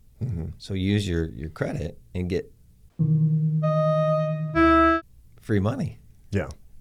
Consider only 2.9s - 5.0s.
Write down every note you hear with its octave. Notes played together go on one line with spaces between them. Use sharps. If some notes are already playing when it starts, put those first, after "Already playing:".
B2 D#3 E3
D#5
D2 E4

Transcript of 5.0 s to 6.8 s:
free money. Yeah,